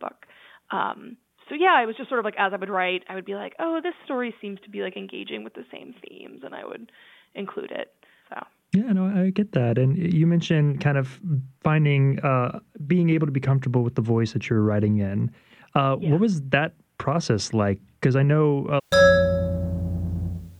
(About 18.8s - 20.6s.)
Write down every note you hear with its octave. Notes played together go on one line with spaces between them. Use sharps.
A1 F2 F3 C#5 E6 G#6